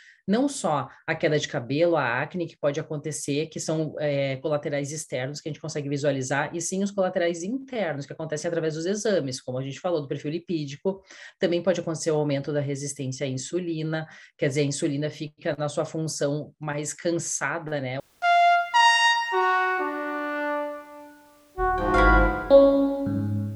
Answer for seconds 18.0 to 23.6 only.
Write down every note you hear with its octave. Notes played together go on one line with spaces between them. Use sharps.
F5
A#5
F#4
D4
D#1 F#4
G#2 F3 F#4 G5
G1 E4 B4 F5
C#4
G#2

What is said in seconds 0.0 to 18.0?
não só a queda de cabelo, a acne que pode acontecer, que são é, colaterais externos que a gente consegue visualizar, e sim os colaterais internos, que acontecem através dos exames, como a gente falou, do perfil lipídico. Também pode acontecer o aumento da resistência à insulina, quer dizer, a insulina fica na sua função mais cansada, né?